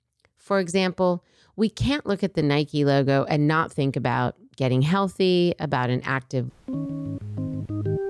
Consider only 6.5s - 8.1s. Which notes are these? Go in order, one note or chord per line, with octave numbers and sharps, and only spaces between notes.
C4
D#3 C#4
D#3
G#2
G#2
D#3 C4
G#2
G#2 D#4
D#3 G4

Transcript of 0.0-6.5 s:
For example, we can't look at the Nike logo and not think about getting healthy, about an active